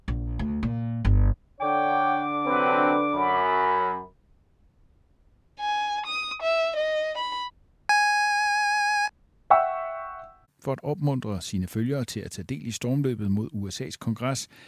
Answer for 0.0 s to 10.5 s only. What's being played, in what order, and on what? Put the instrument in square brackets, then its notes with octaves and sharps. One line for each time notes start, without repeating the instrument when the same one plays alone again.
[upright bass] A#1
D2
A#2
G1
[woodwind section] D3 D4 D6 [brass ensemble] C#5 F#5 G5
[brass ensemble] C3 F#3 C4 [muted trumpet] B4
[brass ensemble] F#2 [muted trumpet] B5
[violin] G#5
D#6
E5
D#5
B5
[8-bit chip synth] G#5
[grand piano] E5 F#5 G5 C#6 E6